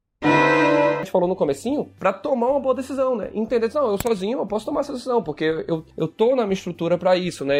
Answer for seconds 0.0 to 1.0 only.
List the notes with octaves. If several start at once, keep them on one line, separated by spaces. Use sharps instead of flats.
C2 D3 D#4 E4 B4 C5
D4